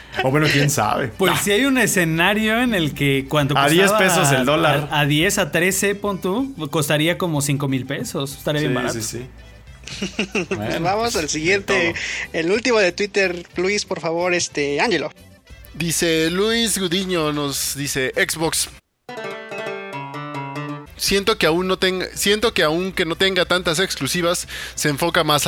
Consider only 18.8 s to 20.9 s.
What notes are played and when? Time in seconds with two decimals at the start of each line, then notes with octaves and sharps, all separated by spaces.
19.09 B3
19.17 A3
19.24 G3
19.30 A3
19.51 G3
19.58 A3
19.66 G3
19.93 C#3
20.14 D3
20.34 C#3
20.55 D3
20.69 D3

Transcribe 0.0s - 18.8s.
O bueno, quién sabe. Pues si hay un escenario en el que cuando A 10 pesos el dólar. A, a 10, a 13, pon tú, costaría como 5 mil pesos. Estaría bien Sí, barato. sí, sí. Bueno, Vamos pues, al siguiente, el último de Twitter. Luis, por favor, este, Ángelo. Dice Luis Gudiño nos dice Xbox.